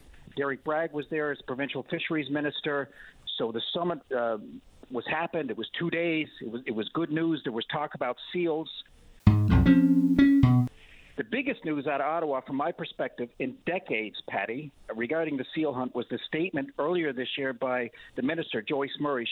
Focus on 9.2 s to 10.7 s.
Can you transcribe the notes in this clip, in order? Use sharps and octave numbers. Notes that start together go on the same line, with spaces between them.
G#2
B1 F2 A2
F3 C4 C#4
C#4
B2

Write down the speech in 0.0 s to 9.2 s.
Derek Bragg was there as provincial fisheries minister. So the summit uh, was happened. It was two days. It was it was good news. There was talk about seals.